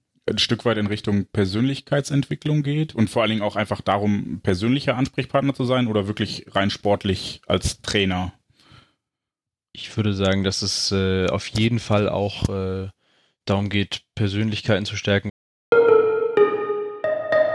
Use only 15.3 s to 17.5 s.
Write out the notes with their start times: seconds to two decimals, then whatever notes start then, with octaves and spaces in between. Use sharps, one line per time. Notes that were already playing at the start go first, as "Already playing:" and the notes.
15.72 A#4
15.88 A4
16.37 G#4
17.04 D#5
17.32 D#5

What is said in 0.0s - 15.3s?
ein Stück weit in Richtung Persönlichkeitsentwicklung geht und vor allen Dingen auch einfach darum, persönlicher Ansprechpartner zu sein oder wirklich rein sportlich als Trainer? Ich würde sagen, dass es äh, auf jeden Fall auch äh, darum geht, Persönlichkeiten zu stärken